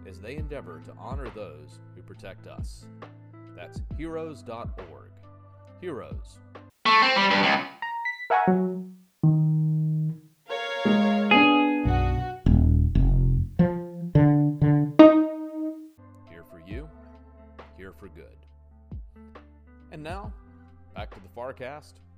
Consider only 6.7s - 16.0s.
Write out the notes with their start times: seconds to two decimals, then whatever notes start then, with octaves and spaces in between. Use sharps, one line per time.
6.86 A3
7.02 C4
7.16 G3
7.31 G2
7.43 C#2
7.82 A#5
8.05 B6
8.30 A#4 E5 F#5 G#5 A#5 C#6
8.48 F#3
9.24 D#3
10.49 A#4 C#5 F5
10.85 G#3
11.31 B3 D4 G#4
11.85 B1 F#2 F#4
12.46 D#1
12.95 F1
13.59 F3
14.15 D3
14.61 D3
14.99 D#4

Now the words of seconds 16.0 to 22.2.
here for you, here for good. And now, back to the FarrCast